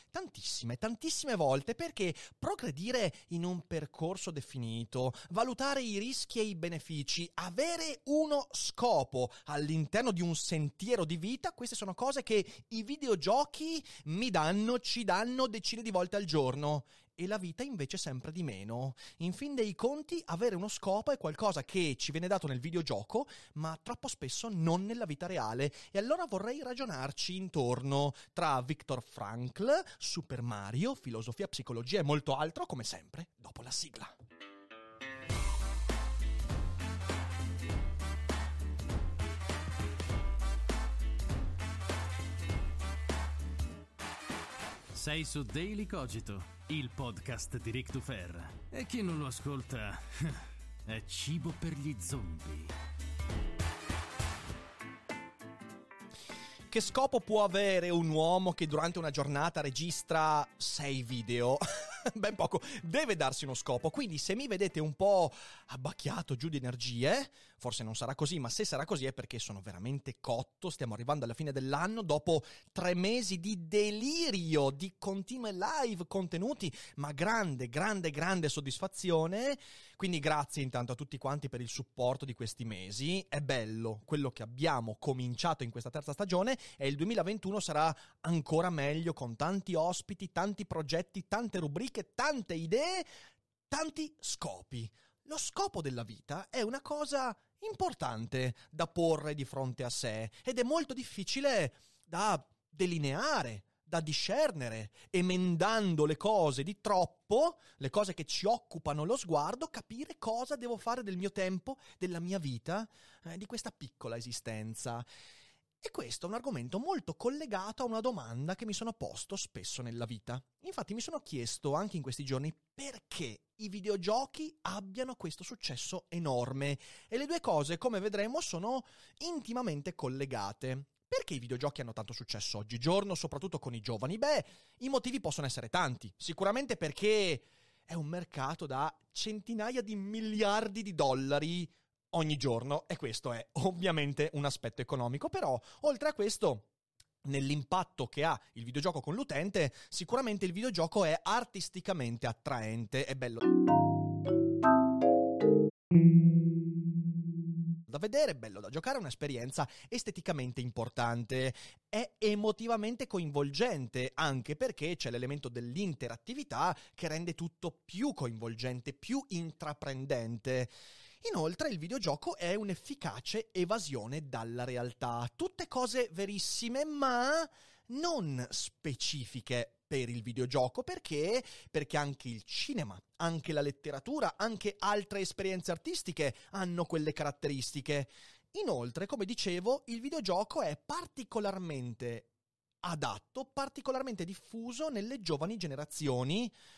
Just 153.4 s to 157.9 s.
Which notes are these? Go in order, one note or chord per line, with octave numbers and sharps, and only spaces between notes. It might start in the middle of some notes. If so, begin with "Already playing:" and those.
F#3 C4 D4 E4 F#4
G#2 D#3 F5 A#5
E4 F#4 C#5
C4 E5 A5 D#6 E6 G6
E4 G#4 C5 D5 F5
D3 G#3 D#4 G4 A4 A#4
E3 F3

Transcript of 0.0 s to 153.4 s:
Tantissime, tantissime volte perché progredire in un percorso definito, valutare i rischi e i benefici, avere uno scopo all'interno di un sentiero di vita, queste sono cose che i videogiochi mi danno, ci danno decine di volte al giorno e la vita invece sempre di meno. In fin dei conti, avere uno scopo è qualcosa che ci viene dato nel videogioco, ma troppo spesso non nella vita reale. E allora vorrei ragionarci intorno tra Viktor Frankl, Super Mario, filosofia, psicologia e molto altro, come sempre, dopo la sigla. Sei su Daily Cogito, il podcast di Rick Dufer. E chi non lo ascolta è cibo per gli zombie. Che scopo può avere un uomo che durante una giornata registra sei video? ben poco, deve darsi uno scopo. Quindi se mi vedete un po' abbacchiato giù di energie, forse non sarà così, ma se sarà così è perché sono veramente cotto. Stiamo arrivando alla fine dell'anno dopo tre mesi di delirio, di continue live contenuti, ma grande, grande, grande soddisfazione. Quindi grazie intanto a tutti quanti per il supporto di questi mesi. È bello quello che abbiamo cominciato in questa terza stagione e il 2021 sarà ancora meglio con tanti ospiti, tanti progetti, tante rubriche che tante idee, tanti scopi. Lo scopo della vita è una cosa importante da porre di fronte a sé ed è molto difficile da delineare, da discernere, emendando le cose di troppo, le cose che ci occupano lo sguardo, capire cosa devo fare del mio tempo, della mia vita, eh, di questa piccola esistenza. E questo è un argomento molto collegato a una domanda che mi sono posto spesso nella vita. Infatti mi sono chiesto anche in questi giorni perché i videogiochi abbiano questo successo enorme. E le due cose, come vedremo, sono intimamente collegate. Perché i videogiochi hanno tanto successo oggigiorno, soprattutto con i giovani? Beh, i motivi possono essere tanti. Sicuramente perché è un mercato da centinaia di miliardi di dollari ogni giorno e questo è ovviamente un aspetto economico, però oltre a questo nell'impatto che ha il videogioco con l'utente, sicuramente il videogioco è artisticamente attraente, è bello